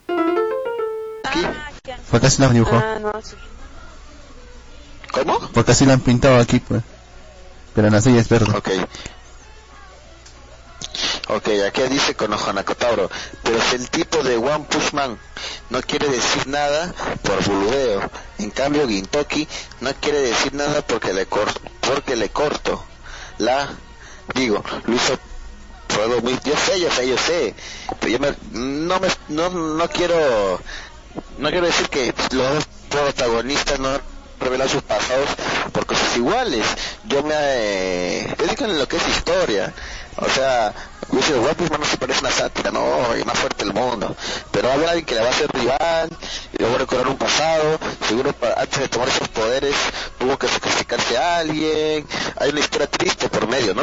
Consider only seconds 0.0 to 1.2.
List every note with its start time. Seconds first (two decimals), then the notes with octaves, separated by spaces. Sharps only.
0.09 F4
0.17 E4
0.27 F4
0.36 A4
0.51 C5
0.65 A#4
0.79 A4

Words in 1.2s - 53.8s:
aquí? Porque así la dibujó. Ah, no, sí. ¿Cómo? Porque así la han pintado aquí, pues. Pero en la serie es verde. Ok. Ok, aquí dice con Tauro, pero si el tipo de One Push Man no quiere decir nada por buludeo, en cambio Gintoki no quiere decir nada porque le corto, porque le corto. La, digo, lo hizo muy, yo sé, yo sé, yo sé, pero yo me, no me, no, no quiero, no quiero decir que los dos protagonistas no revelan sus pasados por cosas iguales. Yo me eh, dedico en lo que es historia. O sea, Lucio Guapis no se parece una sátira, no, y más fuerte el mundo. Pero habla alguien que le va a ser rival, y luego recordar un pasado, seguro pa- antes de tomar esos poderes tuvo que sacrificarse a alguien. Hay una historia triste por medio. No